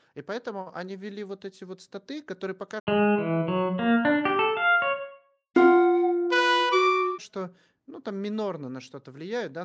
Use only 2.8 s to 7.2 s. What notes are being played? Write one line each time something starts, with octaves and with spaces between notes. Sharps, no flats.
G#3
E3
F#3
A#3
D4
G4
A4
F5
C#5
F4 F#5
B4 F#6
F#4 D6